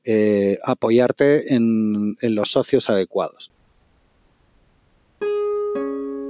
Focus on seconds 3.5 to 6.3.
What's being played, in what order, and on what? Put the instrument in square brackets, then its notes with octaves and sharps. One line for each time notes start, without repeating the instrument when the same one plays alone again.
[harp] G#4
C#4